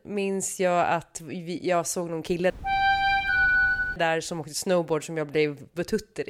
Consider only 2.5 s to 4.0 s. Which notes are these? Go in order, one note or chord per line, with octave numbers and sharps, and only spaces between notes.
G5
F#6